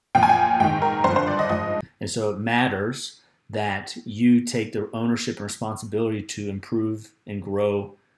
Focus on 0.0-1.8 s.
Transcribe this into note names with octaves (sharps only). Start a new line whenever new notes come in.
A#2 F3 G5
G#5
G5
G#2 D#3 G5
A#4
G2 D3 F3 C5
C5
D5
D#5
G#2 F3 D#5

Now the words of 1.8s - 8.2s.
And so it matters that you take the ownership and responsibility to improve and grow